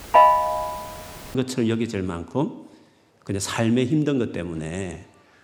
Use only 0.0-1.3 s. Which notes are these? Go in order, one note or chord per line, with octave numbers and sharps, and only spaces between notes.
D#5 F5 G#5 B5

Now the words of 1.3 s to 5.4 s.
것처럼 여겨질 만큼 그냥 삶에 힘든 것 때문에